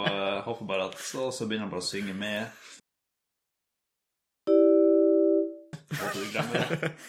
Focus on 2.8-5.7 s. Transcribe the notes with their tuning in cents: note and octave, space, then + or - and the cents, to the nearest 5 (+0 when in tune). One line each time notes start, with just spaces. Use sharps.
E4 +0 G4 +0 D5 +0